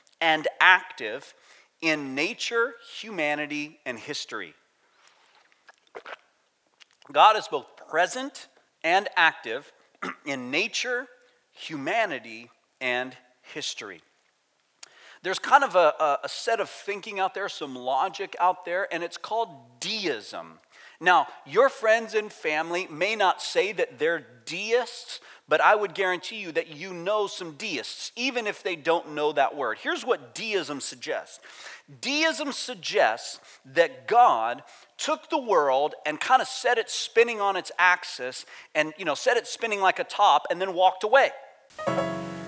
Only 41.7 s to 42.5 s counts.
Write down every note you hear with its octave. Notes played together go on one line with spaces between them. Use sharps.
D#5
F#2 C#3 E3 C#5 E5
C#5 E5